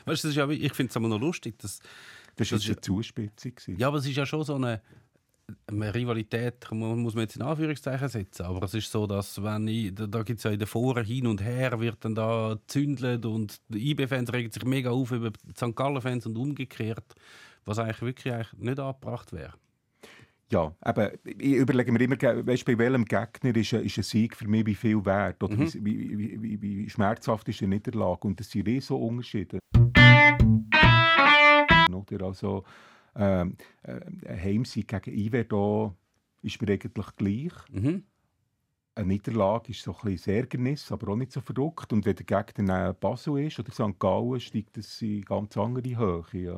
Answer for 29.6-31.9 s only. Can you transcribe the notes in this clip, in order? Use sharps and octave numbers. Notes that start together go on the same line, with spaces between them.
A#2
B2 D4
A2
D#4
A#2 E4
C#4
D4
E3 E4